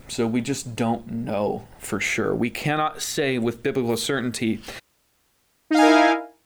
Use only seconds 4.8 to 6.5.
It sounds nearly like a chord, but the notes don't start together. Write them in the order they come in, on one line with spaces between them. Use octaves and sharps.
D#4 F5 G#5 A#4 E4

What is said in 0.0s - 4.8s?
So we just don't know for sure. We cannot say with biblical certainty